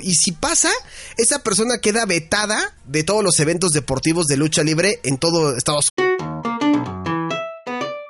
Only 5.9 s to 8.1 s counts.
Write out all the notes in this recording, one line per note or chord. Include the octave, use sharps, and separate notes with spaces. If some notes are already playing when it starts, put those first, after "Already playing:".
F#4
D#2
A#3
D4
B1
F#2
E3
E5
B3
D5